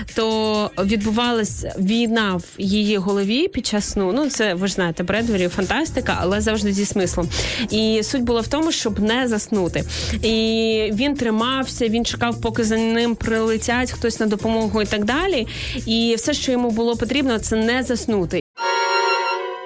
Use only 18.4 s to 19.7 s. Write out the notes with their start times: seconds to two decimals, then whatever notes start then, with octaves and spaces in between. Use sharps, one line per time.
18.59 F#4 G4 A#4 C5 C#5 A#5 B5 F6